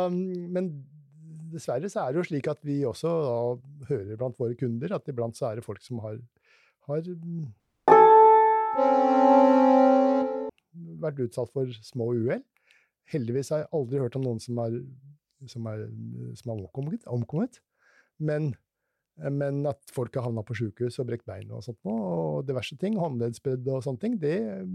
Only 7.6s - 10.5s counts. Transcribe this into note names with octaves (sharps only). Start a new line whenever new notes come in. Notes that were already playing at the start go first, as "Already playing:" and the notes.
A4 G#5 A5
C4 C#4